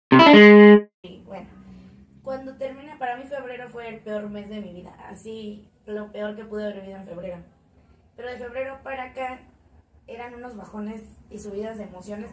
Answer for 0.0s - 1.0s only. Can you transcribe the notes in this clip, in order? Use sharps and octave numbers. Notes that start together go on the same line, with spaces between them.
C3
E4
D4
G#3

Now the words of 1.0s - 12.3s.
Y bueno, cuando termina, para mí febrero fue el peor mes de mi vida. Así, lo peor que pude haber vivido en febrero. Pero de febrero para acá eran unos bajones y subidas de emociones.